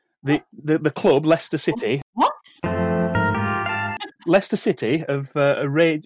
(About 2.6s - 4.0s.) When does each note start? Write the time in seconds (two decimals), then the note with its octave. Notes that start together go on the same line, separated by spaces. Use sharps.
2.64 F#2 F3 A3 C4
3.15 G#2 A#4
3.35 G#2 F4 G4
3.66 F5 A5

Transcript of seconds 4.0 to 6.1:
Leicester City have uh, arranged.